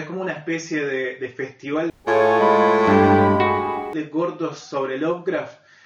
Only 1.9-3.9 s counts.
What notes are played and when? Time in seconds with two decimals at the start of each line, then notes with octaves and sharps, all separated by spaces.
2.07 A2 F4 G#4 C#5 G#5
2.40 G#3 F4 B5
2.87 G2 G4
3.40 F#4 G#4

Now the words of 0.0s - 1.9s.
Es como una especie de, de festival